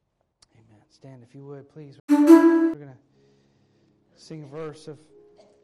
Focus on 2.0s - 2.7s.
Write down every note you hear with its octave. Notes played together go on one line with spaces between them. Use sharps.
D4
E4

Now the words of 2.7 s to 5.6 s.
We're going to sing a verse of